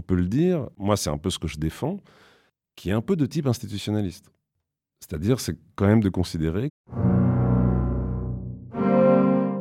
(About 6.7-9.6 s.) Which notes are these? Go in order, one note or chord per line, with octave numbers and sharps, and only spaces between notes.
B1 F#2 A#2
D3 G3 A#3 C4